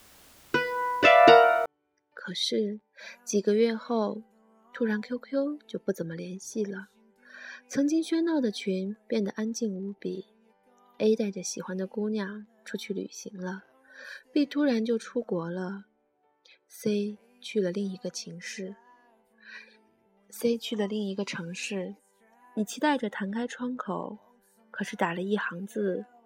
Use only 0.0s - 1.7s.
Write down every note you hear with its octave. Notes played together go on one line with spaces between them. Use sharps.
B4
B4 D5 E5 F5
A#4 F#5 A#5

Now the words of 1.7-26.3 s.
可是几个月后，突然 QQ 就不怎么联系了。曾经喧闹的群变得安静无比。A 带着喜欢的姑娘出去旅行了，B 突然就出国了，C 去了另一个城市，C 去了另一个城市。你期待着弹开窗口，可是打了一行字，